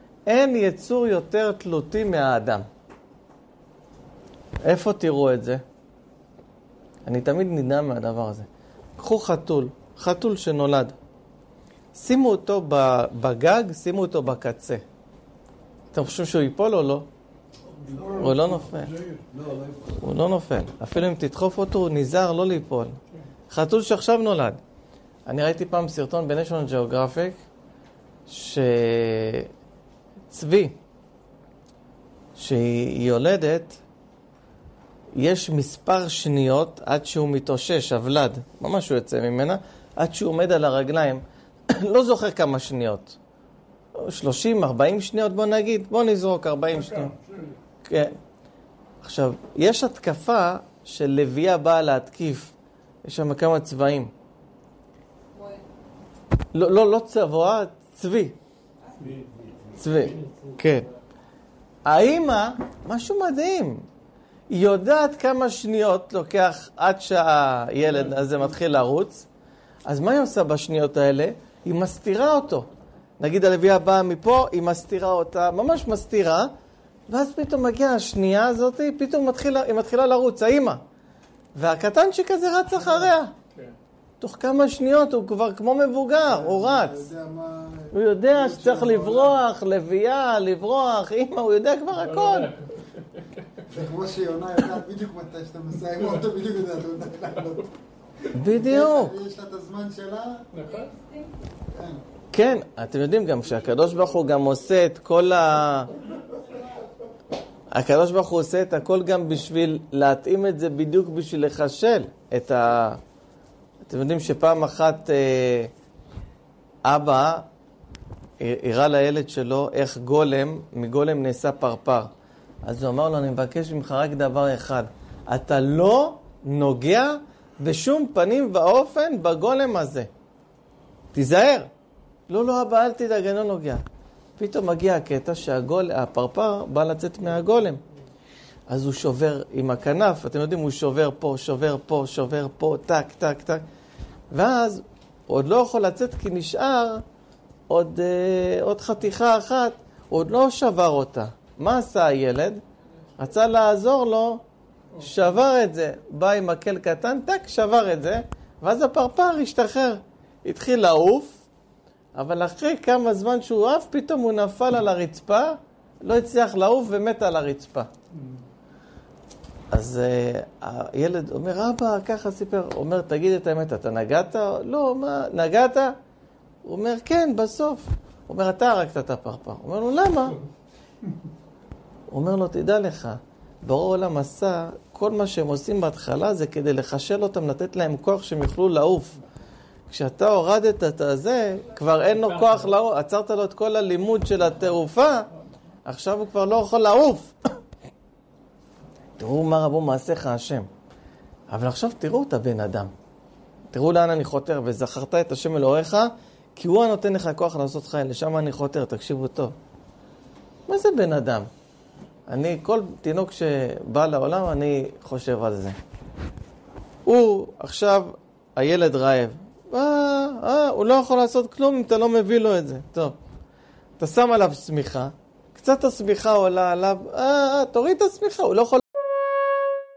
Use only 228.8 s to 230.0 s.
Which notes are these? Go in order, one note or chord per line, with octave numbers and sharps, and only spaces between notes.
C#5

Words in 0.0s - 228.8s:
אין יצור יותר תלותי מהאדם. איפה תראו את זה? אני תמיד נדהם מהדבר הזה. קחו חתול, חתול שנולד. שימו אותו בגג, שימו אותו בקצה. אתם חושבים שהוא ייפול או לא? הוא לא נופל. הוא לא נופל. אפילו אם תדחוף אותו, הוא נזהר לא ליפול. חתול שעכשיו נולד. אני ראיתי פעם סרטון ב-National Geographic, שצבי, שהיא יולדת, יש מספר שניות עד שהוא מתאושש, הוולד, ממש הוא יוצא ממנה, עד שהוא עומד על הרגליים. לא זוכר כמה שניות. 30, 40 שניות בוא נגיד, בוא נזרוק 40 שניות. כן. עכשיו, יש התקפה של לביאה באה להתקיף. יש שם כמה צבעים. לא, לא, לא צבוע, צבי. צבי, כן. האימא, משהו מדהים. היא יודעת כמה שניות לוקח עד שהילד הזה מתחיל לרוץ, אז מה היא עושה בשניות האלה? היא מסתירה אותו. נגיד הלוויה באה מפה, היא מסתירה אותה, ממש מסתירה, ואז פתאום מגיעה השנייה הזאת, פתאום מתחילה, היא מתחילה לרוץ, האימא. והקטנצ'יק הזה רץ אחריה. כן. תוך כמה שניות הוא כבר כמו מבוגר, הוא רץ. הוא יודע שצריך לברוח, לביאה, לברוח, אימא, הוא יודע כבר הכל. זה כמו שיונה יודעת בדיוק מתי שאתה נוסע עם אוטו, בדיוק יודעת מתי לעלות. בדיוק. יש לה את הזמן שלה. נכון? כן. כן, אתם יודעים גם שהקדוש ברוך הוא גם עושה את כל ה... הקדוש ברוך הוא עושה את הכל גם בשביל להתאים את זה בדיוק בשביל לחשל את ה... אתם יודעים שפעם אחת אה, אבא הראה לילד שלו איך גולם, מגולם נעשה פרפר. אז הוא אמר לו, אני מבקש ממך רק דבר אחד, אתה לא נוגע בשום פנים ואופן בגולם הזה. תיזהר. לא, לא, אבא, אל תדאג, אני לא נוגע. פתאום מגיע הקטע שהפרפר בא לצאת מהגולם. אז הוא שובר עם הכנף, אתם יודעים, הוא שובר פה, שובר פה, שובר פה, טק, טק, טק. ואז הוא עוד לא יכול לצאת כי נשאר עוד, אה, עוד חתיכה אחת, הוא עוד לא שבר אותה. מה עשה הילד? רצה לעזור לו, שבר את זה. בא עם מקל קטן, טק, שבר את זה, ואז הפרפר השתחרר. התחיל לעוף, אבל אחרי כמה זמן שהוא עף, פתאום הוא נפל על הרצפה, לא הצליח לעוף ומת על הרצפה. אז uh, הילד אומר, אבא, ככה סיפר. הוא אומר, תגיד את האמת, אתה נגעת? לא, מה, נגעת? הוא אומר, כן, בסוף. הוא אומר, אתה הרגת את הפרפר. הוא אומר לו, למה? הוא אומר לו, תדע לך, ברור העולם עשה, כל מה שהם עושים בהתחלה זה כדי לחשל אותם, לתת להם כוח שהם יוכלו לעוף. כשאתה הורדת את הזה, כבר אין לו כוח לעוף, עצרת לו את כל הלימוד של התעופה, עכשיו הוא כבר לא יכול לעוף. תראו מה רבו מעשיך השם. אבל עכשיו תראו את הבן אדם. תראו לאן אני חותר, וזכרת את השם אלוהיך, כי הוא הנותן לך כוח לעשות חיים, לשם אני חותר, תקשיבו טוב. מה זה בן אדם? אני, כל תינוק שבא לעולם, אני חושב על זה. הוא, עכשיו, הילד רעב. אה, אה, הוא לא יכול לעשות כלום אם אתה לא מביא לו את זה. טוב. אתה שם עליו שמיכה, קצת השמיכה עולה עליו, אה, אה, תוריד את השמיכה, הוא לא יכול